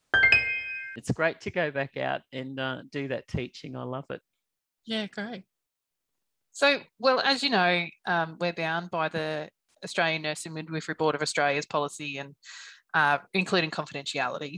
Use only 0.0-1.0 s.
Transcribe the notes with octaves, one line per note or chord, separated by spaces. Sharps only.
G6
C7
D#7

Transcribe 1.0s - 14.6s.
It's great to go back out and uh, do that teaching. I love it. Yeah, great. So, well, as you know, um, we're bound by the Australian Nursing Midwifery Board of Australia's policy and uh, including confidentiality.